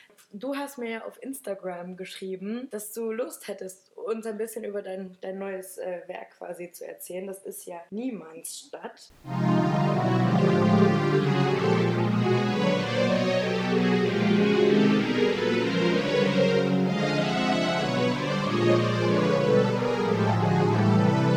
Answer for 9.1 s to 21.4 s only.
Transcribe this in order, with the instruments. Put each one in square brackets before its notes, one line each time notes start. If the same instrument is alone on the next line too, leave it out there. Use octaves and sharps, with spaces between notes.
[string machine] C3 F3 G#3 D#4 F4
D3 G3 D#4 F4
B2 F#3 E4 F#4
D3 F3 G#3 F4 G4
A2 F3 G#3
D3 G3
C#3 F#3 F#4 G#4
A#2 F3 G#3 G4 A4
A#2 F3 G#3
B2 G#3 F#4 G#4
D3 F#3 B4 C#5
A#2 F#3 C5 D5
B2 F#3 C#5 D#5
B2 F#3 G4 A4
B2 F#3 F#4 G#4
A#2 F3 G#3 F4 G4
C#3 F3 G#3 F#4 G#4
C3 D#3 G#3 G4 A4
B2 G3 G#4 A#4
A#2 F#3 A4 B4
C#3 F3 G#3 A#4 C5
D3 G3 B4 C#5
C#3 F#3 A#4 C5
C#3 F#3
D3 F3 G#3 D#5 F5
C3 F3 G#3 E5 F#5
D3 F3 G#3 E5 F#5
B2 F#3 B4 C#5
D3 G3 C5 D5
A#2 F3 G#3 C#5 D#5
A#2 F3 G#3 C5 D5
D3 F3 G#3 B4 C#5
B2 G3 A4 B4
B2 G3 G#4 A#4
A2 F3 G#3 G4 A4
D3 F3 G#3 F#4 G#4
A2 E3 G3 G4 A4
C3 E3 G3 A4 B4